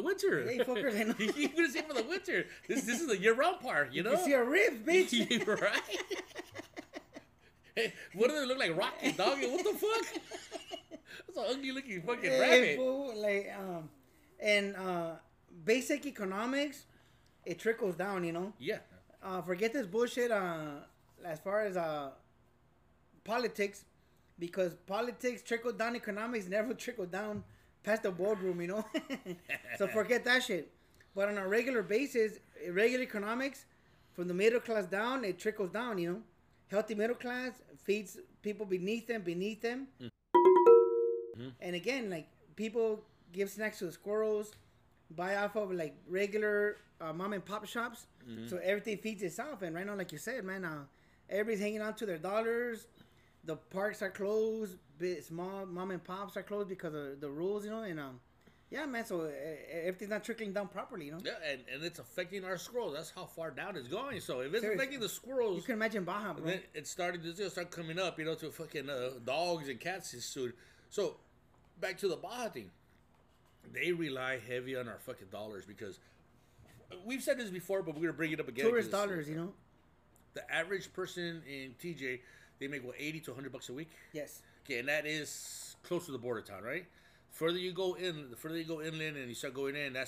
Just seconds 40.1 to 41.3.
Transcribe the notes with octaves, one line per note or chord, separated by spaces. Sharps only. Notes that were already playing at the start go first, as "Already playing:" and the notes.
F4
F#4
F4
A#4